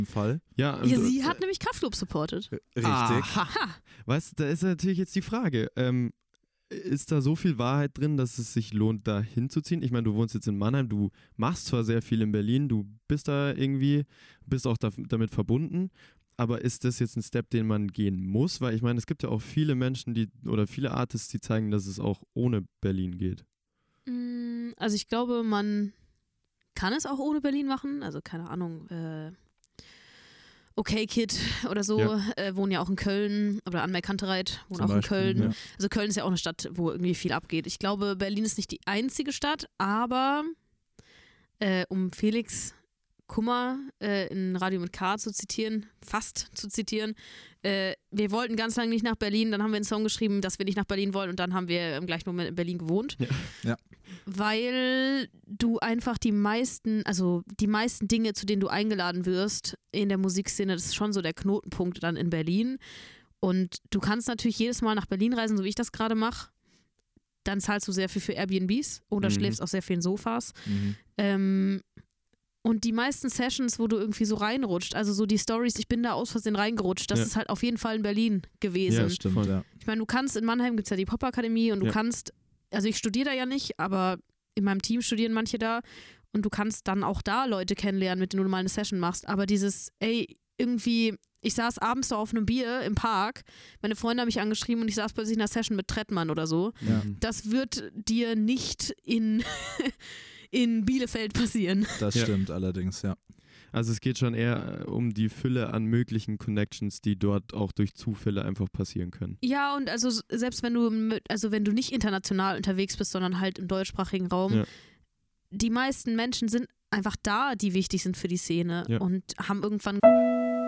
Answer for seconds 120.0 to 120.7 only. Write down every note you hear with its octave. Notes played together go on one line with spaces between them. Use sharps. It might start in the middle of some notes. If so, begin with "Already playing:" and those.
B3 E5